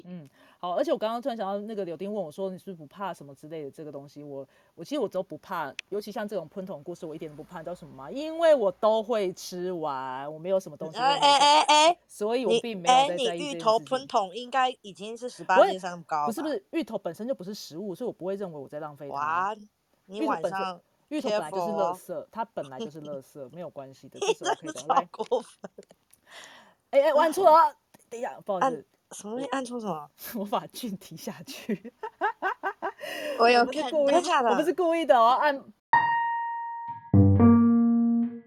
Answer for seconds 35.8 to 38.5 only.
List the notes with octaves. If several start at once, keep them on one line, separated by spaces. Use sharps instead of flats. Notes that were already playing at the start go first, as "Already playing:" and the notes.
A#5
G2
A#3